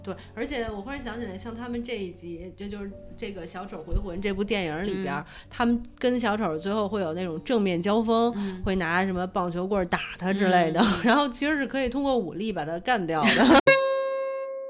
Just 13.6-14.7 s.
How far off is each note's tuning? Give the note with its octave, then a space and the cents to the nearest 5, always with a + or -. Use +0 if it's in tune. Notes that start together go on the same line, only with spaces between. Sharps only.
C5 +45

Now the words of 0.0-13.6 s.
对，而且我忽然想起来，像他们这一集，这就是这个《小丑回魂》这部电影里边，嗯他们跟小丑最后会有那种正面交锋，生会拿什么棒球棍打他之类的， 然后其实是可以通过武力把他干掉的。